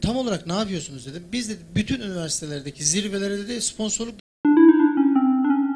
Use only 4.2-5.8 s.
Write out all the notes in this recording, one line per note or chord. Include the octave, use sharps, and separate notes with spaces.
D4
E4
D#4
D4
C#4
C4
D4
C#4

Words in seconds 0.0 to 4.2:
tam olarak ne yapıyorsunuz dedim. Biz dedi bütün üniversitelerdeki zirvelere dedi sponsorluk